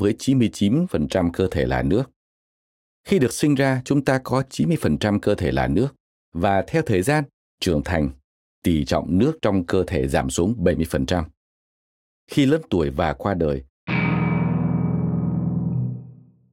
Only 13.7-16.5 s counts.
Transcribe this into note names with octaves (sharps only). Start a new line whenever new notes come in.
B1 E2 D#3 G#3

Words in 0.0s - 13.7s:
với 99% cơ thể là nước. Khi được sinh ra, chúng ta có 90% cơ thể là nước và theo thời gian trưởng thành, tỷ trọng nước trong cơ thể giảm xuống 70%. Khi lớn tuổi và qua đời,